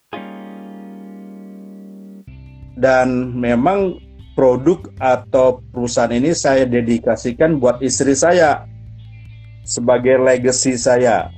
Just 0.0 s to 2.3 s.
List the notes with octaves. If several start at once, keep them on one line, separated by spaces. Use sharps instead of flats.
G3 A#3 C#4 D#4 F4 G#4